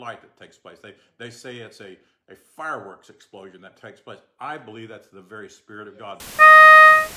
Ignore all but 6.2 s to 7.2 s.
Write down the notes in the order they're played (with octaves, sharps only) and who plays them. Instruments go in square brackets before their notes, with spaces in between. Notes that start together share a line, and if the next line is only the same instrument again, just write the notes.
[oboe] D#5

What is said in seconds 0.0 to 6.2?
light that takes place. They, they say it's a, a fireworks explosion that takes place. I believe that's the very spirit of God